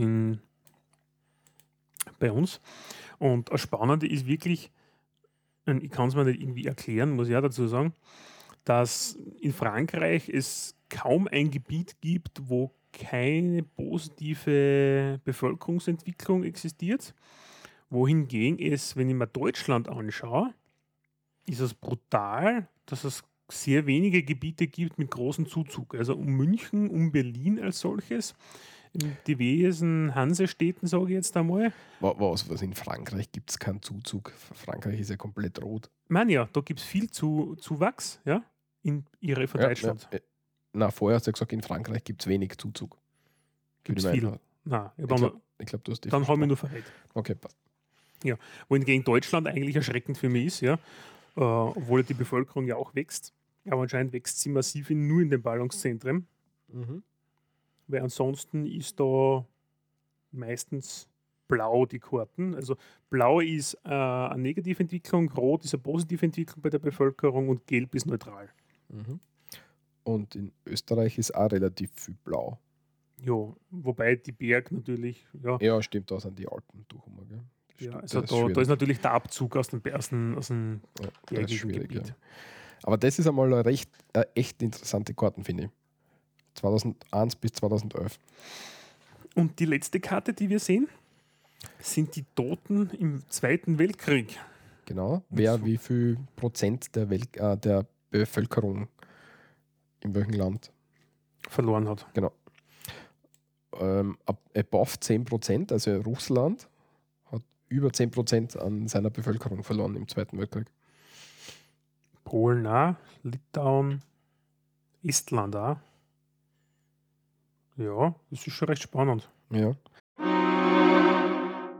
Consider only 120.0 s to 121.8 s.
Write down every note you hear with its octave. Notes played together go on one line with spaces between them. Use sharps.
F#3 C4 D#4 F4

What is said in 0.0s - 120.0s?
in, bei uns. Und das Spannende ist wirklich, ich kann es mir nicht irgendwie erklären, muss ich auch dazu sagen, dass in Frankreich es kaum ein Gebiet gibt, wo keine positive Bevölkerungsentwicklung existiert. Wohingegen es, wenn ich mir Deutschland anschaue, ist es brutal, dass es sehr wenige Gebiete gibt mit großem Zuzug. Also um München, um Berlin als solches, in diversen Hansestädten, sage ich jetzt einmal. Wa- Was, was in Frankreich gibt es keinen Zuzug. Frankreich ist ja komplett rot. Ich meine ja, da gibt es viel zu, Zuwachs, ja, in ihre von Deutschland. Ja, ja. Na, vorher hast du gesagt, in Frankreich gibt es wenig Zuzug. Gibt es ich viel. Nein, ja, Ich dann, glaube, glaub, du hast die dann haben wir nur verrät. Okay, passt. Wohingegen Deutschland eigentlich erschreckend für mich ist, ja, äh, obwohl die Bevölkerung ja auch wächst. Aber anscheinend wächst sie massiv in, nur in den Ballungszentren, weil ansonsten ist da meistens blau die Karten. Also blau ist äh, eine Negativentwicklung, rot ist eine positive Entwicklung bei der Bevölkerung und gelb ist neutral. Und in Österreich ist auch relativ viel blau. Ja, wobei die Berg natürlich, ja, Ja, stimmt, da sind die Alpen durch. Gell? Ja also da, schwierig. da ist natürlich der Abzug aus dem, aus dem, aus dem Ja, ist bergigen Gebiet. ja. Aber das ist einmal eine recht, eine echt interessante Karten, finde ich. 2001 bis 2011. Und die letzte Karte, die wir sehen, sind die Toten im Zweiten Weltkrieg. Genau. Wer so. wie viel Prozent der, Welt, äh, der Bevölkerung in welchem Land. verloren hat. Genau. Ähm, ab, above 10 Prozent, also Russland, über 10 Prozent an seiner Bevölkerung verloren im Zweiten Weltkrieg. Polen auch, Litauen, Estland auch. Ja, das ist schon recht spannend. Ja.